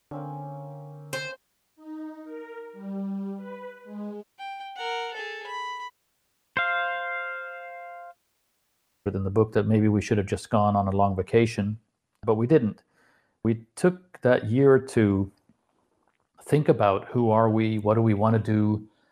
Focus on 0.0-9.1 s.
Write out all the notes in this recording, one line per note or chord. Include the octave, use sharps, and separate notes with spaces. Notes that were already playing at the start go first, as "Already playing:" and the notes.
D3 A#3 C4 C#4
C5
D#4
A#4
G3
B4
G#3
G5
A#4 F#5
G#4 A4
B5
C5 F5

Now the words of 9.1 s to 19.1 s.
it in the book that maybe we should have just gone on a long vacation, but we didn't. We took that year to think about who are we, what do we want to do,